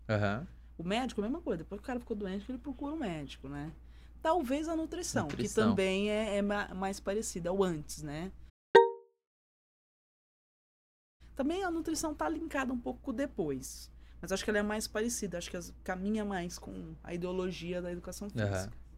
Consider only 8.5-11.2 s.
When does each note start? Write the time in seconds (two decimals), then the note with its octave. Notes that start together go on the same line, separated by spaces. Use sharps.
8.75 G4 A#4 A#5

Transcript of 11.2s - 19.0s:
Também a nutrição tá linkada um pouco com o depois. Mas acho que ela é mais parecida. Acho que as- caminha mais com a ideologia da educação física. Aham.